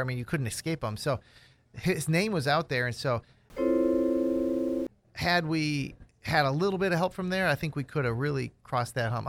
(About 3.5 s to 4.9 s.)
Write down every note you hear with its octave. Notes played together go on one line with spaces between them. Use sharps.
C4 E4 F4 A4 C5 C#5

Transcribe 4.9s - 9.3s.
had we had a little bit of help from there, I think we could have really crossed that hump.